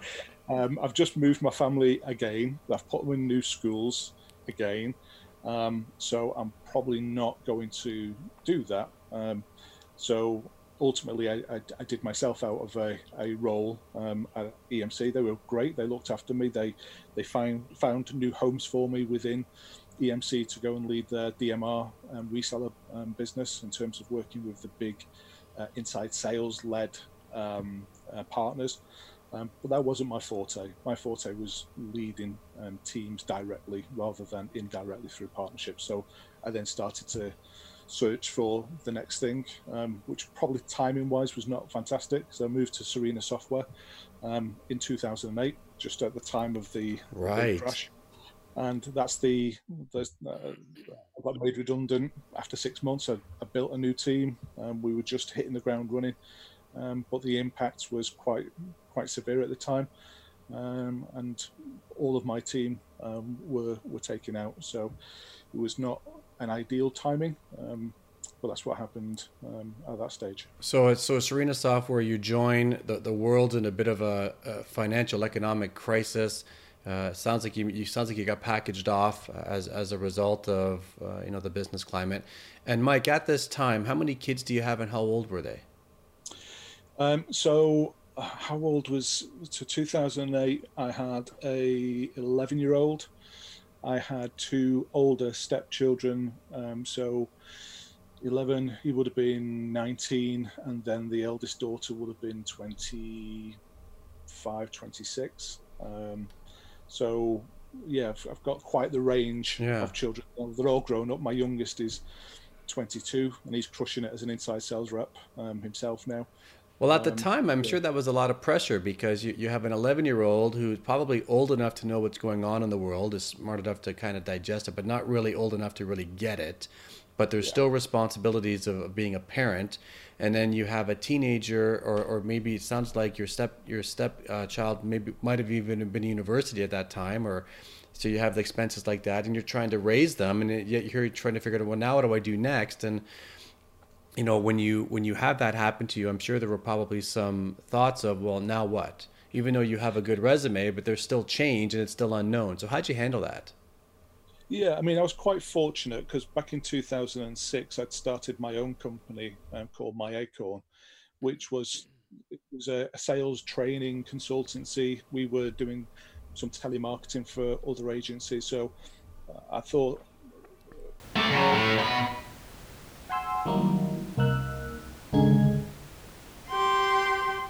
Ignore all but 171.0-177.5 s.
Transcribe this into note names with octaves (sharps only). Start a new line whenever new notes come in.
A3 D5
C#3 F#3
A2
B2 B5
F#5 G#5 C6 E6
D#3 F#3 G3 A#3 D#4 E4
C2 A#3 D#4 E6 F#6
G#1 C#2 D3 D#4 G#4 G#6
G4 C6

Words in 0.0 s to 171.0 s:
um, I've just moved my family again. I've put them in new schools again. Um, so I'm probably not going to do that. Um, so ultimately, I, I, I, did myself out of a, a role um, at EMC. They were great. They looked after me. They they found found new homes for me within EMC to go and lead their DMR um, reseller business in terms of working with the big uh, inside sales led um, uh, partners. Um, but that wasn't my forte. My forte was leading um, teams directly rather than indirectly through partnerships. So I then started to search for the next thing, um, which probably timing wise was not fantastic. So I moved to Serena Software um, in 2008, just at the time of the, right. crash. And that's the, the uh, I got made redundant after six months. I, I built a new team. we were just hitting the ground running, um, but the impact was quite quite severe at the time, um, and all of my team um, were were taken out. So it was not an ideal timing, um, but that's what happened um, at that stage. So, so Serena Software, you join the the world in a bit of a, a financial economic crisis. Uh, sounds like you, you sounds like you got packaged off as as a result of uh, you know the business climate. And Mike, at this time, how many kids do you have, and how old were they? Um, so how old was to 2008 i had a 11 year old i had two older stepchildren um, so 11 he would have been 19 and then the eldest daughter would have been 25 26 um, so yeah I've, I've, got quite the range yeah. of children. They're all grown up. My youngest is 22 and he's crushing it as an inside sales rep um, himself now well, at the um, time, I'm sure that was a lot of pressure because you, you have an 11 year old who's probably old enough to know what's going on in the world, is smart enough to kind of digest it, but not really old enough to really get it. But there's yeah. still responsibilities of, being a parent, and then you have a teenager, or, or maybe it sounds like your step your step uh, child maybe might have even been in university at that time, or so you have the expenses like that, and you're trying to raise them, and yet you're trying to figure out well now what do I do next, and you know when you when you have that happen to you i'm sure there were probably some thoughts of well now what? Even though you have a good resume but there's still change and it's still unknown. So how'd you handle that? Yeah i mean i was quite fortunate because back in 2006 i'd started my own company um, called my acorn which was it was a, a sales training consultancy. We were doing some telemarketing for other agencies. So uh, i thought